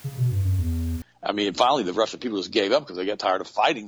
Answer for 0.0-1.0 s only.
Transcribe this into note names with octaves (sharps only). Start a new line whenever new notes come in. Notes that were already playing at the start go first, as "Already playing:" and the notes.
C#3
B2
G2
F#2
E2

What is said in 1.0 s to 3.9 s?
I mean, finally the Russian people just gave up because they got tired of fighting